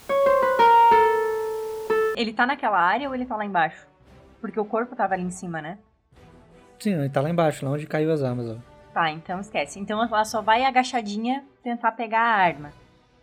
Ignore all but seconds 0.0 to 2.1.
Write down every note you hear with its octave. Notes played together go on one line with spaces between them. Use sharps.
C#5
C5
B4
A#4
A4
A4